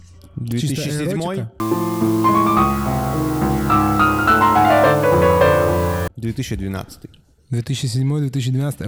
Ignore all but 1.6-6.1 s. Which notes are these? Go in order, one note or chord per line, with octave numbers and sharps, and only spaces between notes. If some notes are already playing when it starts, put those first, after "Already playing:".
Already playing: A2 C6 D6
F3
A2
G#3 C6
C#6
D6
C#2 C#6 D#6
C3
D#3
C#2
G#2 D6 E6
G#2 D#6 F6
F6
A3 E6 F#6
A#5 C6
G#2 F#5 G#5
F5
D5 E5
D3 C5 D5
B4 C#5
F2
B4 C#5
D3 C5 D5
F2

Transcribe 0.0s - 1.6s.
2007 эротика?